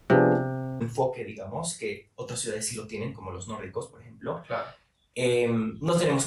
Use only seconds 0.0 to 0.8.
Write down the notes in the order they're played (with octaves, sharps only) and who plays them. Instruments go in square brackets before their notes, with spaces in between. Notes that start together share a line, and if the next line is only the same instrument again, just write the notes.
[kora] C3 [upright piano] F3 B3 D4 G#4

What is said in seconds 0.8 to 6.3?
enfoque, digamos, que otras ciudades sí lo tienen, como los nórdicos, por ejemplo. Claro. Eh, no tenemos